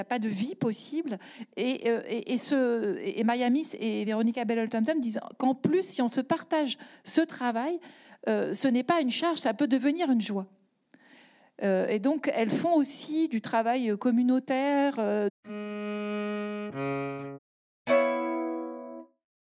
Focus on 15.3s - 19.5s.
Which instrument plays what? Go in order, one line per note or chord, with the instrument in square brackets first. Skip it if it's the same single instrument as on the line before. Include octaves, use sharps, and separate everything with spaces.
[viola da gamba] G#3
C#3
[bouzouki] B3 E4 C#5 F5